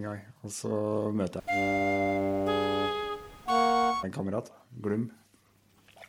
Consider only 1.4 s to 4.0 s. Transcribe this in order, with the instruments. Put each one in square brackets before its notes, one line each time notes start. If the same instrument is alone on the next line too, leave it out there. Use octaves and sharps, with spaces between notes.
[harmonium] G2 [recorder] F5
[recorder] G#4
[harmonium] A#3 F#5 [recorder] C#6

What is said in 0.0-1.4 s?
en gang, og så møter